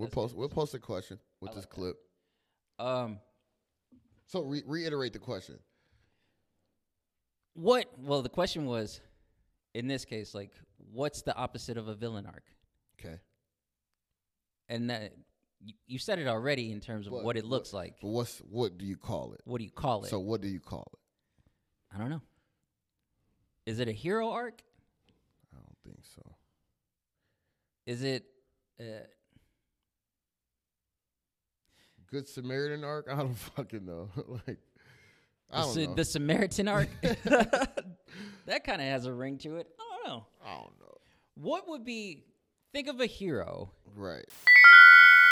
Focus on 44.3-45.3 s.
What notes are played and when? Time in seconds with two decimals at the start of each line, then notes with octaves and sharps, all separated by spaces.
44.47 B6
44.56 C#7
44.64 F6
44.73 F#6